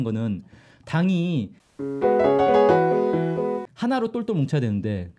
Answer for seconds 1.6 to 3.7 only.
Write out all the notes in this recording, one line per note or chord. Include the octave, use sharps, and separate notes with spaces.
C#3
G#3 B3 F#4 B4
E5
C#3 G#4 C#5
C#5 F#5
G#3 B3
G#4 C#5
E3 F#4 B4
G#3 B3
E3
G#3 B3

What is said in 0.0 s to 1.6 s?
거는 당이